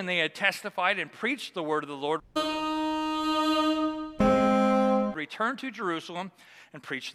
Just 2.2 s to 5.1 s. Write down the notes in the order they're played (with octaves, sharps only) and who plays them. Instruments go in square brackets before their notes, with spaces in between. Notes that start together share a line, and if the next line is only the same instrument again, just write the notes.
[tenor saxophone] D#4
[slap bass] G#3 [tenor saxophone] C4